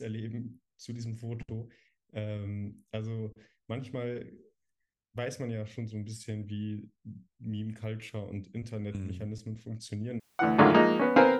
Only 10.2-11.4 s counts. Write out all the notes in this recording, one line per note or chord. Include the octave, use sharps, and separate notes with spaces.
D2 E3 F#5
A1 F#2 D3 D#3 G#3 F4
F3 G#3 A#3 D#4
B3 C#4
B3 C4 A#4 C5 F5 G#5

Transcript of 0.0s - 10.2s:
erleben zu diesem Foto. Ähm, also manchmal weiß man ja schon so ein bisschen, wie Meme-Culture und Internetmechanismen funktionieren